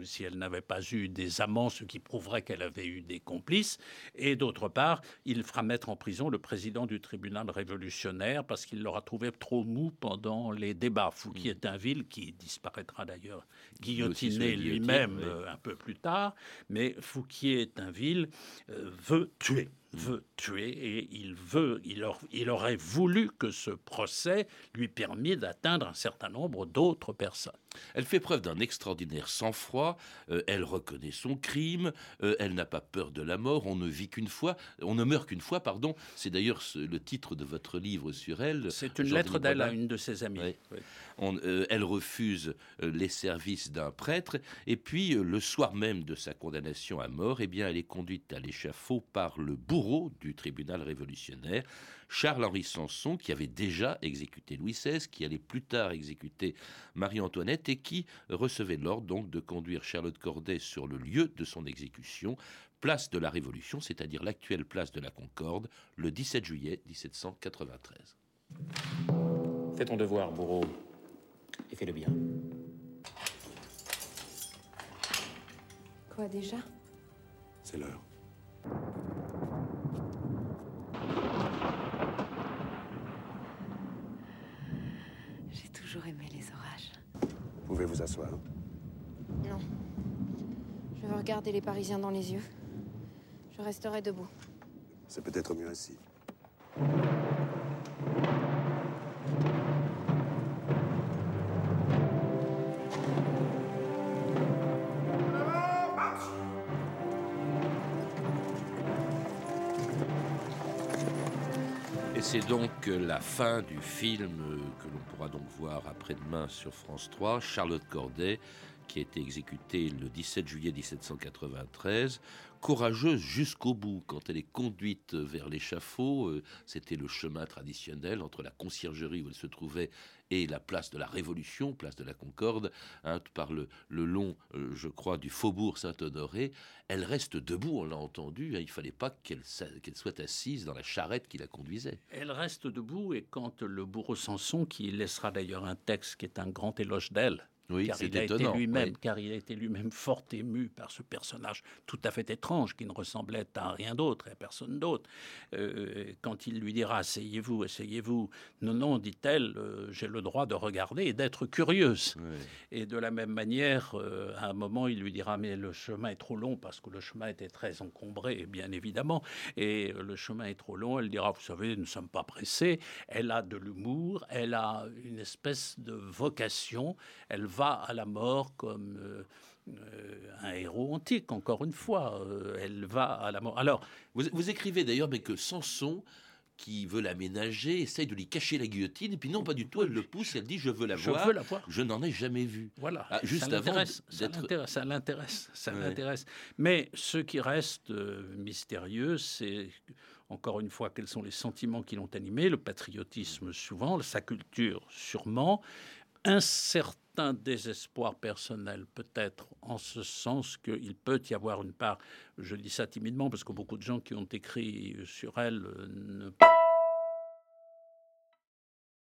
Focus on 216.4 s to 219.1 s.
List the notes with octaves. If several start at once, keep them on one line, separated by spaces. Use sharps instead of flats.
E5 B5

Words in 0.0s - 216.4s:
si elle n'avait pas eu des amants, ce qui prouverait qu'elle avait eu des complices. Et d'autre part, il fera mettre en prison le président du tribunal révolutionnaire parce qu'il l'aura trouvé trop mou pendant les débats. Fouquier-Tinville, qui disparaîtra d'ailleurs guillotiné lui-même euh, un peu plus tard, mais Fouquier-Tinville veut tuer veut tuer et il veut, il, il aurait voulu que ce procès lui permît d'atteindre un certain nombre d'autres personnes. Elle fait preuve d'un extraordinaire sang-froid, euh, elle reconnaît son crime, euh, elle n'a pas peur de la mort, on ne vit qu'une fois, on ne meurt qu'une fois, pardon. C'est d'ailleurs le titre de votre livre sur elle. C'est une lettre d'elle à une de ses amies. Euh, elle refuse les services d'un prêtre, et puis le soir même de sa condamnation à mort, eh bien, elle est conduite à l'échafaud par le bourreau du tribunal révolutionnaire, Charles-Henri Sanson, qui avait déjà exécuté Louis XVI, qui allait plus tard exécuter Marie-Antoinette et qui recevait l'ordre donc de conduire Charlotte Corday sur le lieu de son exécution, place de la Révolution, c'est-à-dire l'actuelle place de la Concorde, le 17 juillet 1793. Fais ton devoir, bourreau, et fais-le bien. Quoi déjà? C'est l'heure. J'ai toujours aimé les orages pouvez vous asseoir. Non. Je veux regarder les Parisiens dans les yeux. Je resterai debout. C'est peut-être mieux ainsi. C'est donc la fin du film que l'on pourra donc voir après-demain sur France 3. Charlotte Corday qui a été exécutée le 17 juillet 1793, courageuse jusqu'au bout. Quand elle est conduite vers l'échafaud, euh, c'était le chemin traditionnel entre la conciergerie où elle se trouvait et la place de la Révolution, place de la Concorde, hein, par le, long, euh, je crois, du faubourg Saint-Honoré. Elle reste debout, on l'a entendu. Hein, il fallait pas qu'elle soit assise dans la charrette qui la conduisait. Elle reste debout et quand le bourreau Samson, qui laissera d'ailleurs un texte qui est un grand éloge d'elle, oui, car, il a été lui-même, car il a été lui-même fort ému par ce personnage tout à fait étrange qui ne ressemblait à rien d'autre et à personne d'autre. Euh, quand il lui dira Asseyez-vous, asseyez-vous, non, non, dit-elle, euh, j'ai le droit de regarder et d'être curieuse. Et de la même manière, euh, à un moment, il lui dira Mais le chemin est trop long parce que le chemin était très encombré, bien évidemment. Et le chemin est trop long. Elle dira Vous savez, nous ne sommes pas pressés. Elle a de l'humour, elle a une espèce de vocation. Elle va à la mort comme euh, euh, un héros antique, encore une fois. Euh, elle va à la mort. Alors, vous, vous écrivez d'ailleurs mais que Samson qui veut l'aménager, essaye de lui cacher la guillotine, et puis non, pas du tout, elle le pousse, elle dit je veux la je voir. Veux la voir. Je n'en ai jamais vu. Voilà. Ah, juste ça avant ça l'intéresse, ça l'intéresse. Mais ce qui reste mystérieux, c'est encore une fois quels sont les sentiments qui l'ont animé, le patriotisme souvent, sa culture sûrement, un certain un désespoir personnel, peut-être en ce sens qu'il peut y avoir une part, je dis ça timidement parce que beaucoup de gens qui ont écrit sur elle ne